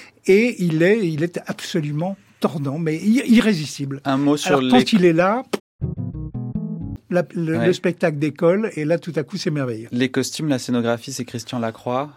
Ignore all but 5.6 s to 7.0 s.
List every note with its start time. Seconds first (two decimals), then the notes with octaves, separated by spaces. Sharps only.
5.81 E2 C3 D#3 F#3
5.97 G#2 C3 F3 B3
6.13 B1 D#3
6.34 B2 G#3
6.55 E3 G#3 A3
6.80 F#1 G#2 C#4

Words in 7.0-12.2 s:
la, le, ouais. le, spectacle décolle et là tout à coup c'est merveilleux. Les costumes, la scénographie, c'est Christian Lacroix.